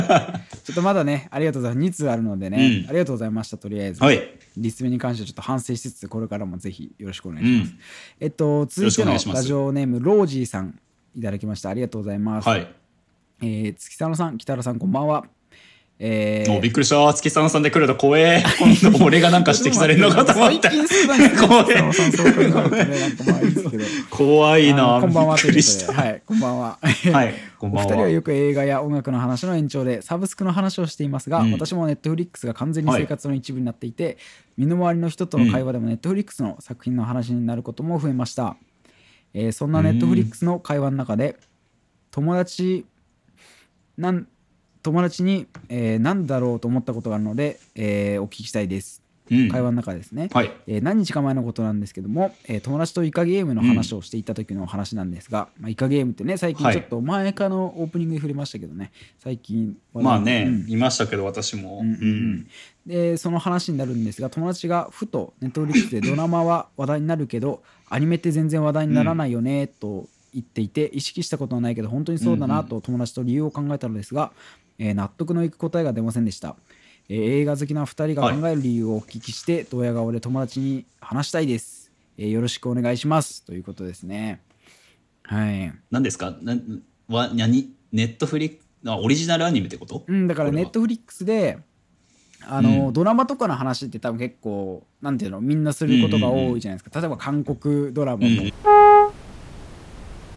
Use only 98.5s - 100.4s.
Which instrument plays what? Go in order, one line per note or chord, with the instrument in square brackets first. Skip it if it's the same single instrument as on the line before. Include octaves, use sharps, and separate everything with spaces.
[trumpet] G#4